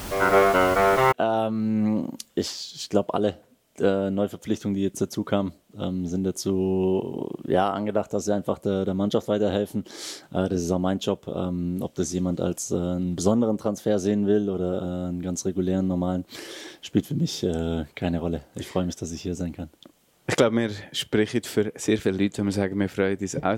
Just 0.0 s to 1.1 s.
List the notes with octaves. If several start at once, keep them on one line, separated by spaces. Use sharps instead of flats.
G2
F#2
G2
F#2
G2
C3